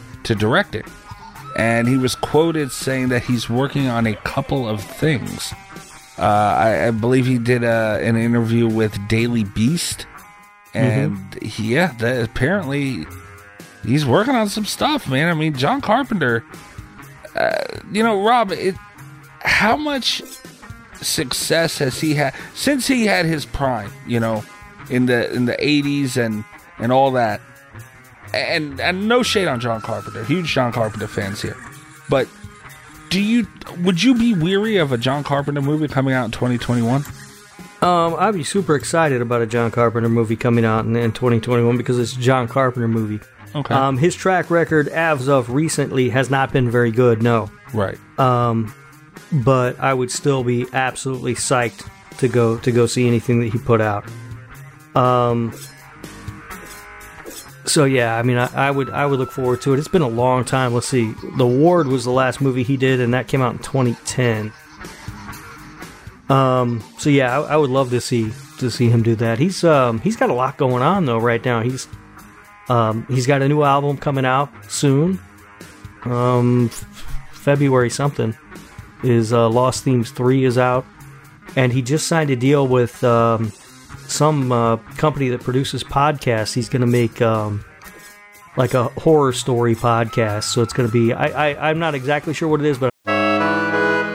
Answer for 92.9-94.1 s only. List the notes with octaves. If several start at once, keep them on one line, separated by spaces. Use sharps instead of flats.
G#2 C#5 E5
E3 B4 D5
G#3 G#4 B4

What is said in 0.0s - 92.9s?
to directing, and he was quoted saying that he's working on a couple of things. Uh, I, I believe he did uh, an interview with Daily Beast, and he, yeah, that apparently he's working on some stuff, man. I mean, John Carpenter. Uh, you know, Rob, it, how much success has he had since he had his prime? You know, in the in the eighties and and all that. And and no shade on John Carpenter, huge John Carpenter fans here, but do you would you be weary of a John Carpenter movie coming out in 2021? Um, I'd be super excited about a John Carpenter movie coming out in, in 2021 because it's a John Carpenter movie. Okay. Um, his track record, as of recently, has not been very good. No. Right. Um, but I would still be absolutely psyched to go to go see anything that he put out. Um. So yeah, I mean, I, I would I would look forward to it. It's been a long time. Let's see, The Ward was the last movie he did, and that came out in 2010. Um. So yeah, I, I would love to see to see him do that. He's um he's got a lot going on though right now. He's um he's got a new album coming out soon. Um, February something is uh, Lost Themes three is out, and he just signed a deal with um some uh, company that produces podcasts. He's going to make um like a horror story podcast. So it's going to be I, I I'm not exactly sure what it is, but